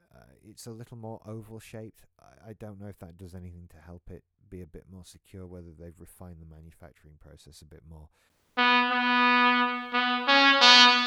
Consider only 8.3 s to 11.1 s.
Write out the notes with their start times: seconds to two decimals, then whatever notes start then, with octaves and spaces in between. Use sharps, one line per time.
8.58 B3
8.91 B3
9.93 B3
10.28 C#4
10.61 B3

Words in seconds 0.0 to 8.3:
Uh, it's a little more oval shaped. I, I, don't know if that does anything to help it be a bit more secure, whether they've refined the manufacturing process a bit more